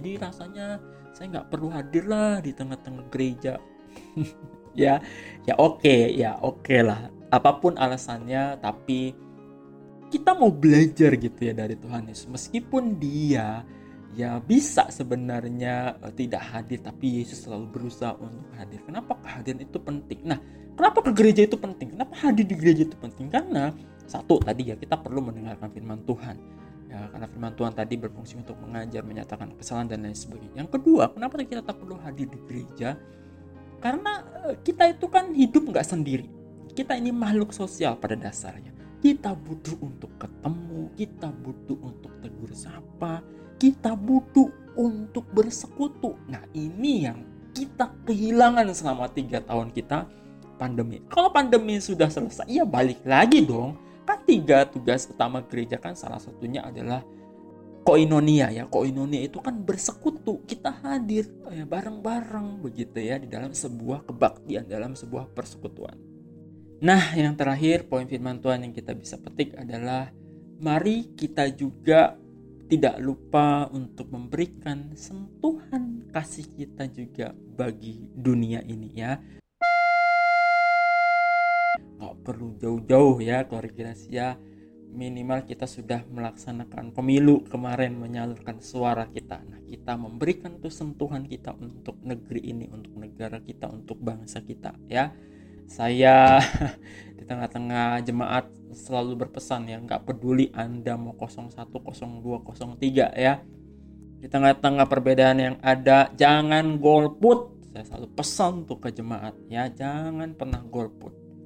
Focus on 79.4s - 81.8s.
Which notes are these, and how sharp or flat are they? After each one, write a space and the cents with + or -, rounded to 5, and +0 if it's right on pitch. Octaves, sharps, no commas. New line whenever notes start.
F5 +0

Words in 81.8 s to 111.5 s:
Gak perlu jauh-jauh ya keluarga ya minimal kita sudah melaksanakan pemilu kemarin menyalurkan suara kita. Nah, kita memberikan tuh sentuhan kita untuk negeri ini, untuk negara kita, untuk bangsa kita ya saya di tengah-tengah jemaat selalu berpesan ya nggak peduli anda mau 01 02 03 ya di tengah-tengah perbedaan yang ada jangan golput saya selalu pesan tuh ke jemaat ya jangan pernah golput